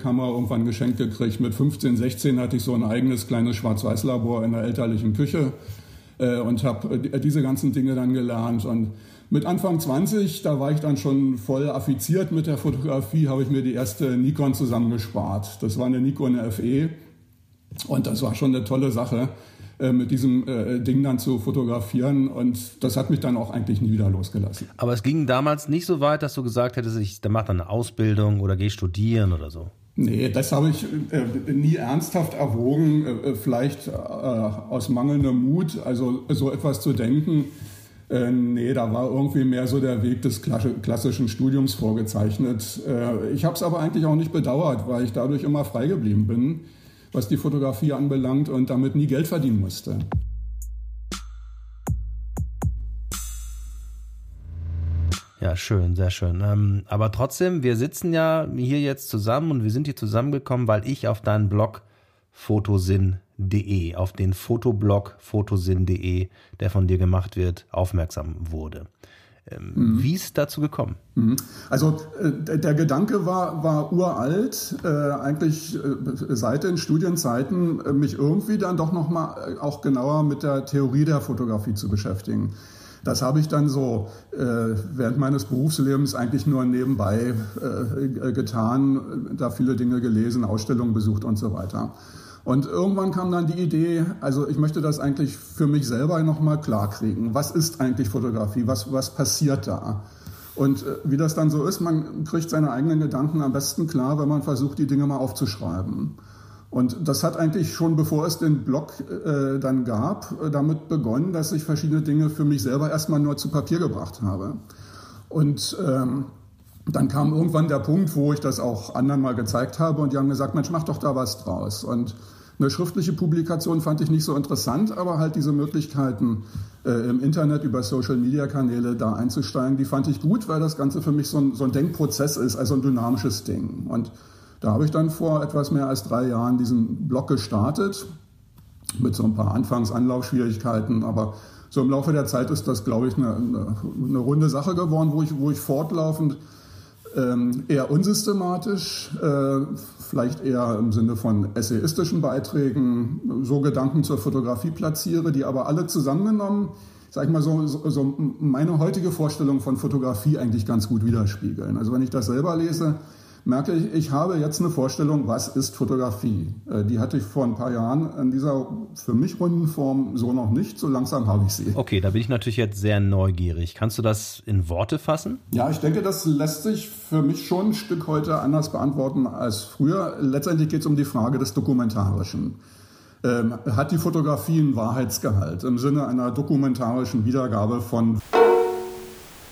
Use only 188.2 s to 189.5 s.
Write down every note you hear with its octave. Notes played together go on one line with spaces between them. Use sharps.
A3 F#4 A#4